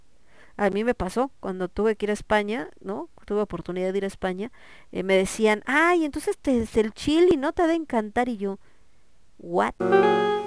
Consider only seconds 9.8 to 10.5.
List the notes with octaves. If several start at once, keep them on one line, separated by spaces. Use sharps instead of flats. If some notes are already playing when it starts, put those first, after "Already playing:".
Already playing: A#2 F#3
G4
G#4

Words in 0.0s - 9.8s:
A mí me pasó cuando tuve que ir a España, ¿no? Tuve oportunidad de ir a España, eh, me decían, ay, entonces te, es el chili, ¿no? Te ha de encantar. Y yo, ¿What?